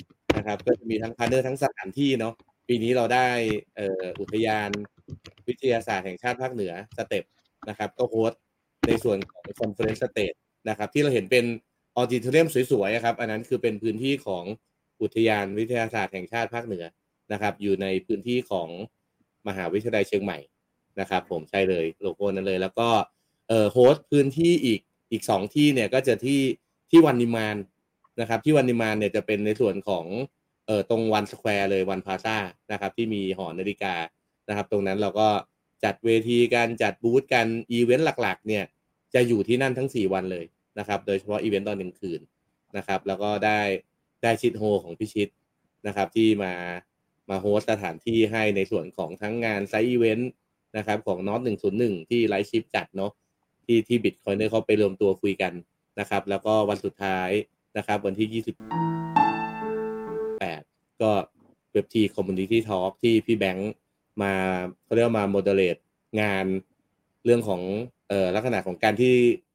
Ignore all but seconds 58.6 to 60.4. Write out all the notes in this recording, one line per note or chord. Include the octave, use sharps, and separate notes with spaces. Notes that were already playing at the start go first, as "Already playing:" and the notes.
Already playing: A2
E3 A#5
A2 A5
A3
A3